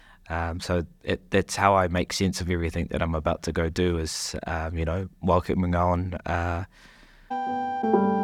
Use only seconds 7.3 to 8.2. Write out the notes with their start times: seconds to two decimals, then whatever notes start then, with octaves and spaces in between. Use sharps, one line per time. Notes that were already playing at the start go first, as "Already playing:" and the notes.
Already playing: B3 G5
7.47 B3
7.83 A3 G5
7.93 G3
8.04 A3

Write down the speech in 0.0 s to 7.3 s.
Um, so it, that's how I make sense of everything that I'm about to go do. Is um, you know welcoming on uh,